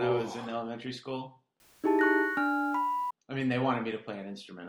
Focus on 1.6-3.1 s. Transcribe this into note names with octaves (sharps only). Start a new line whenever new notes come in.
D#4 E4 G4 G#4 A5
C#6 F#6 A#6
D4 G#5 F6
B5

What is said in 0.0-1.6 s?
I was in elementary school.